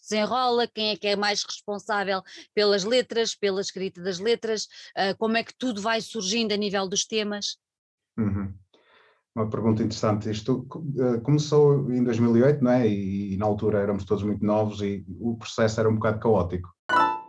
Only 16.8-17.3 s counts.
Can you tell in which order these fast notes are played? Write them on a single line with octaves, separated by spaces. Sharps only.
F#6 B5 E6 A5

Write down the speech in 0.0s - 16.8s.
desenrola, quem é que é mais responsável pelas letras, pela escrita das letras, uh, como é que tudo vai surgindo a nível dos temas? Uhum uma pergunta interessante. Isto uh, começou em 2008, não é? E, e, na altura éramos todos muito novos e o processo era um bocado caótico,